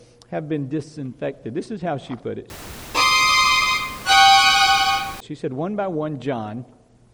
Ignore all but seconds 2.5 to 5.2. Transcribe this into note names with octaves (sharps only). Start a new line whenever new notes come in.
C6 D6 D#6
G5 C#6 D#6 F#6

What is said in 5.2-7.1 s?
She said, One by one, John